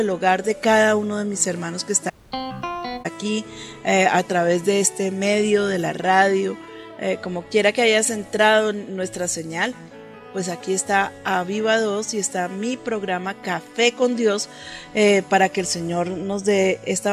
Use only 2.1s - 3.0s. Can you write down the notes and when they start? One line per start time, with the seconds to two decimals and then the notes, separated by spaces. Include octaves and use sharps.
2.33 C4
2.51 C2
2.63 F4
2.84 B3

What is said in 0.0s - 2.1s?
el hogar de cada uno de mis hermanos que está